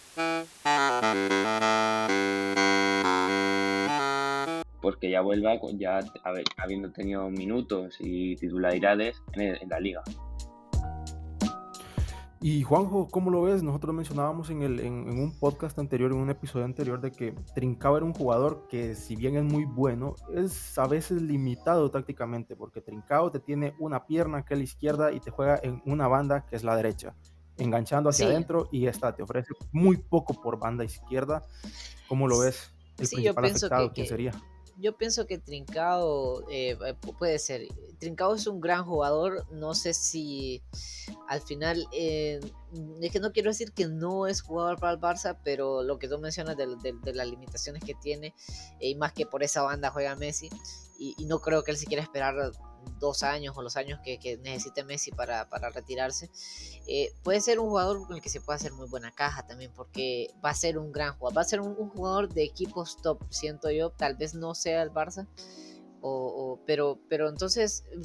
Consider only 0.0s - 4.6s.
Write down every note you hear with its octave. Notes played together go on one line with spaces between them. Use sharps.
E3
D3
C#3
B2
A2
G2
G2
A2
A2
G2
G2
F#2
G2
D3
C#3
E3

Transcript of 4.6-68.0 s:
pues que ya vuelva ya habiendo tenido minutos y titularidades en la liga. Y Juanjo, ¿cómo lo ves? Nosotros mencionábamos en, el, en, un podcast anterior, en un episodio anterior, de que Trincao era un jugador que, si bien es muy bueno, es a veces limitado tácticamente, porque Trincao te tiene una pierna que es la izquierda y te juega en una banda que es la derecha, enganchando hacia adentro y esta te ofrece muy poco por banda izquierda. ¿Cómo lo ves? El sí, yo pienso que, ¿quién sería? Yo pienso que Trincao eh, eh, puede ser. Trincao es un gran jugador. No sé si al final. Eh, es que no quiero decir que no es jugador para el Barça, pero lo que tú mencionas de, las limitaciones que tiene, y más que por esa banda juega Messi, y, no creo que él se quiera esperar dos años o los años que, necesite Messi para, retirarse. Eh, puede ser un jugador con el que se puede hacer muy buena caja también, porque va a ser un gran jugador, va a ser un, jugador de equipos top, siento yo, tal vez no sea el Barça. O, pero, pero entonces,